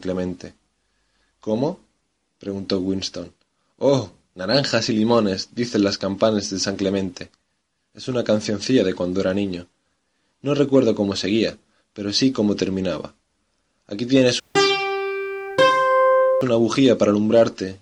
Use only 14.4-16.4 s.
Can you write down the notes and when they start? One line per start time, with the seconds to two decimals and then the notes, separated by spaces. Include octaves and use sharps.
14.55 G4
15.58 C5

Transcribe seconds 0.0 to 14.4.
Clemente. ¿Cómo? preguntó Winston. Oh, naranjas y limones, dicen las campanas de San Clemente. Es una cancioncilla de cuando era niño. No recuerdo cómo seguía, pero sí cómo terminaba. Aquí tienes